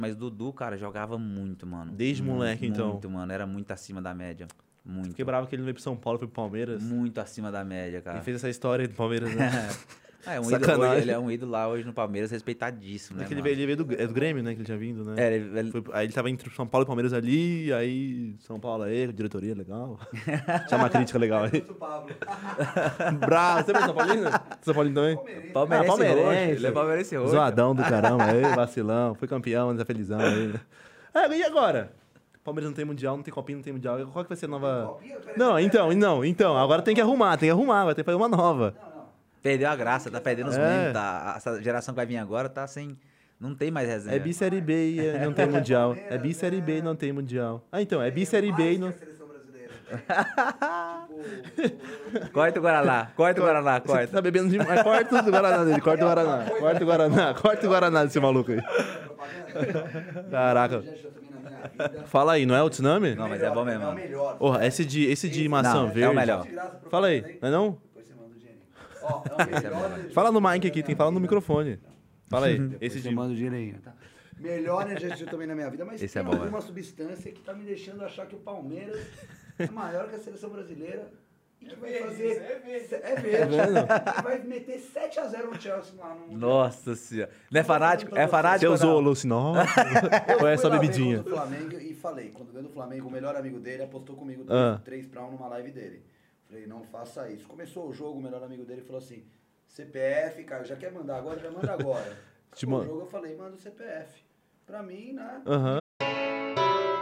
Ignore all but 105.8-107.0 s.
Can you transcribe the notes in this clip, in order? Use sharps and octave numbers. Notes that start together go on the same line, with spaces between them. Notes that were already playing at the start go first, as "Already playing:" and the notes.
A2 A3 C#4
F#3 G3 E4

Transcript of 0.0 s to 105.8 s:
Mas o Dudu, cara, jogava muito, mano. Desde Muito, moleque, então. Muito, mano. Era muito acima da média. Muito. Fiquei bravo que ele veio pro São Paulo, foi pro Palmeiras. Muito acima da média, cara. E fez essa história do Palmeiras, né? Ah, é um Sacanagem. ídolo, hoje, ele é um ídolo lá hoje no Palmeiras, respeitadíssimo, né? Porque ele veio, ele veio do, é do Grêmio, né? Que ele tinha vindo, né? É, ele- ele- Foi- aí ele tava entre São Paulo e Palmeiras ali, aí São Paulo aí, diretoria legal. Tinha uma crítica legal aí. Bravo, você é São Paulino? São Paulino também? Palmeirense, Ah, palmeirense. roxo, ele é palmeirense roxo. Zoadão do caramba, aí, vacilão. Foi campeão, mas é felizão aí. É, e agora? Palmeiras não tem mundial, não tem copinha, não tem mundial. Qual que vai ser a nova. Não, então, não, então. Agora tem que arrumar, tem que arrumar, vai ter que fazer uma nova. Perdeu a graça, tá perdendo os É. memes, tá? Essa geração que vai vir agora tá sem... Não tem mais resenha. É bi série B e é- não tem mundial. É bi série B e não tem mundial. Ah, então, é bi série B e não. Mais que a seleção brasileira. tipo, Corta o Guaraná, corta o Guaraná, Você corta. tá bebendo demais. Corta o Guaraná dele, corta o Guaraná. Corta o Guaraná, corta o Guaraná desse maluco aí. Caraca. Fala aí, não é o tsunami? Não, mas é bom mesmo, É o mano. melhor. Porra, esse de, esse de maçã Não, é o verde. melhor. Fala aí, não é não? Depois você manda o dinheirinho. Ó, é melhor. Fala no mic aqui, tem que falar no microfone. Fala aí, esse Você de... manda o dinheirinho, tá? Melhor energético também na minha vida, mas Esse tem é bom, alguma substância que tá me deixando achar que o Palmeiras é maior que a seleção brasileira e que vai fazer. É verde. E vai meter 7x0 no Chelsea lá no. Nossa senhora. Não é fanático? É fanático Você ou usou o? Lucinol? Eu Ou é só bebidinha? o Flamengo e falei, quando veio do Flamengo, o melhor amigo dele apostou comigo Ah. 3 pra 1 numa live dele. Falei, não faça isso. Começou o jogo, o melhor amigo dele falou assim: CPF, cara, já quer mandar agora? Já manda agora. Te o manda. jogo eu falei, manda o CPF. Pra mim, né? Aham.